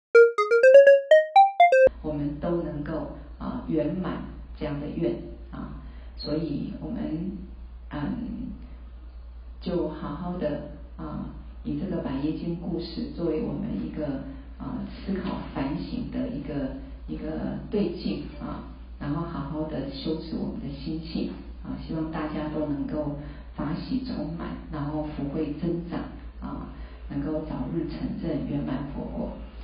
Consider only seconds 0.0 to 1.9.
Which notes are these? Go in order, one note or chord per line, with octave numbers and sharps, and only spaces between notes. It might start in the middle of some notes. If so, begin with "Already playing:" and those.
A#4
G#4
A#4
C5
C#5
C#5
D#5
G5
F5
C5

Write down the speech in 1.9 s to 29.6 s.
我们都能够啊圆满这样的愿啊。所以，我们嗯，就好好的啊，以这个百叶经故事作为我们一个啊思考反省的一个一个对境啊，然后好好的修持我们的心性。啊，希望大家都能够法喜充满，然后福慧增长啊，能够早日成正圆满佛果。